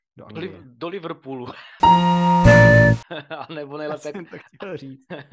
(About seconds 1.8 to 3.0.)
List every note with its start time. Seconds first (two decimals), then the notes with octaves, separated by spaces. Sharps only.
1.83 F3 A#5
2.45 A1 A#2 A#3 D5